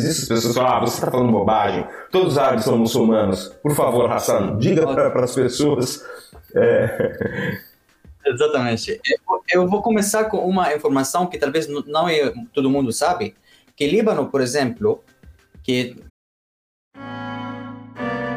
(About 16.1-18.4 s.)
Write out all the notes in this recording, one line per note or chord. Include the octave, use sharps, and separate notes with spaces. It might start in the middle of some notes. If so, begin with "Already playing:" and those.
A1 B3 C#4
C2 A#3 B3 D5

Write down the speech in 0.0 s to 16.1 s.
isso, as pessoas falam, ah, você está falando bobagem, todos os árabes são muçulmanos. Por favor, Hassan, diga para as pessoas. É... Exatamente. Eu vou começar com uma informação que talvez não é, todo mundo sabe, que Líbano, por exemplo, que